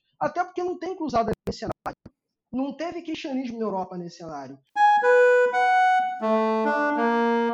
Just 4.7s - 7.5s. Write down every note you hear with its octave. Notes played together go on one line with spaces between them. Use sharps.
G#5
B4
F#5
A3
D4
A#3